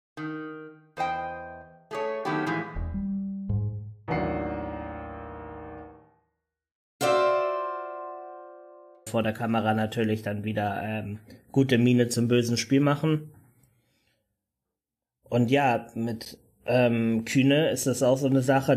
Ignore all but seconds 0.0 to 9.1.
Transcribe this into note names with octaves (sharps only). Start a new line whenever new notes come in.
D#3
E2 C5 D#5 G5
A3 G#4 C#5
D#3 F#3 A3 B3 G4
A2 E3 F3 G#3 A3
E1
G3
G#2
A1 D#2 F#3 D4 F#5 C7
F4 F#4 C5 D5 E5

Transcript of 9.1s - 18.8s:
vor der Kamera natürlich dann wieder ähm, gute Miene zum bösen Spiel machen. Und ja, mit ähm, Kühne ist es auch so eine Sache,